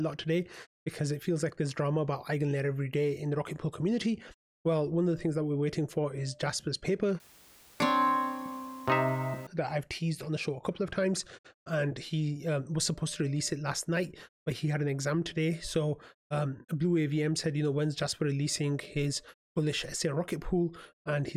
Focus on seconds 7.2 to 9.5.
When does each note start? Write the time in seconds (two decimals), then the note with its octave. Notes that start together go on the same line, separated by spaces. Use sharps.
7.80 C4 D4 C#5
8.88 C3 D#4 E5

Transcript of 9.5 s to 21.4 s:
that I've teased on the show a couple of times, and he um, was supposed to release it last night, but he had an exam today. So um, Blue AVM said, you know, when's Jasper releasing his bullish essay rocket pool and he